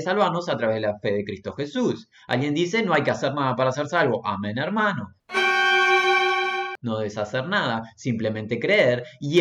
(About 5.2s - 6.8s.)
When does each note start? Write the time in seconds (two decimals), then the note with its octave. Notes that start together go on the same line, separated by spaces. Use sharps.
5.30 F#4 G5